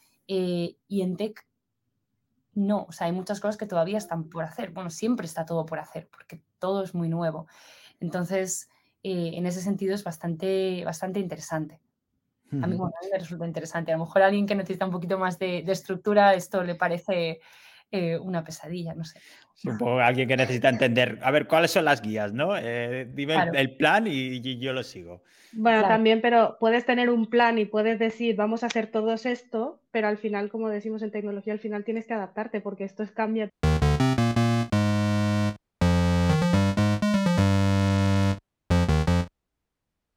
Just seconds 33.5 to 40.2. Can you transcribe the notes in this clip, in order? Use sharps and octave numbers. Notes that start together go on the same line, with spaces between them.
D#2 D#3
D2 D3
C3 C4
A#2 A#3
A#2 A#3
G#2 G#3
F2 F3
D#3
F3
G2 G3
G#2 G#3
G#3
G3
F3
G2 G3
F2 F3
D#2 D#3
F2 F3